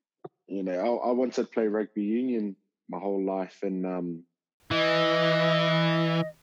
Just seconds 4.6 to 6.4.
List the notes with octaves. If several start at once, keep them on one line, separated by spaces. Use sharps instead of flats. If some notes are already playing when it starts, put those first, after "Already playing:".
E3 D#5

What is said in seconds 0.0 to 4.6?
you know, I, I, wanted to play rugby union my whole life, and um,